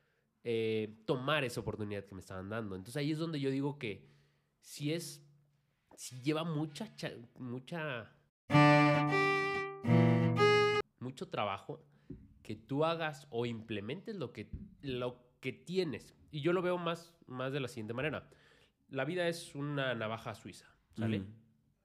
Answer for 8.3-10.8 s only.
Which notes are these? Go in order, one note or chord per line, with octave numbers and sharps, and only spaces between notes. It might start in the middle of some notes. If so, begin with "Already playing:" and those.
D3 D4
G4
A#2 E3
G#4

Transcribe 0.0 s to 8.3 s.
eh, tomar esa oportunidad que me estaban dando. Entonces ahí es donde yo digo que si es, si lleva mucha, cha- mucha,